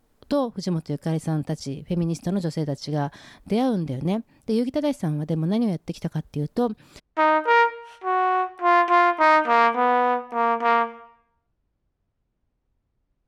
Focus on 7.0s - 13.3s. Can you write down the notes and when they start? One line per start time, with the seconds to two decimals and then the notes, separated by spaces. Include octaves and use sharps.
7.18 D#4
7.47 A#4
8.04 F#4
8.61 F4
8.90 F4
9.19 D#4
9.47 A#3
9.76 B3
10.34 A#3
10.62 A#3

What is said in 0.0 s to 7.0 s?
と藤本ゆかりさんたちフェミニストの女性たちが出会うんだよね。で代々木正さんはでも何をやってきたかっていうと